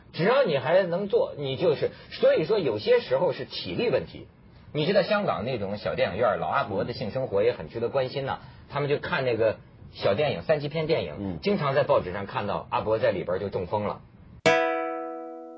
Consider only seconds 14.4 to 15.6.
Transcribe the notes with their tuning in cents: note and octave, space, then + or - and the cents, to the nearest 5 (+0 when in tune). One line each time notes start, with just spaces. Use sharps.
B3 -10 E4 +0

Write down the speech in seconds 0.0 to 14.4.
只要你还能做，你就是。所以说有些时候是体力问题。你知道香港那种小电影院，老阿伯的性生活也很值得关心呐。他们就看那个小电影、三级片电影，嗯经常在报纸上看到阿伯在里边就中风了。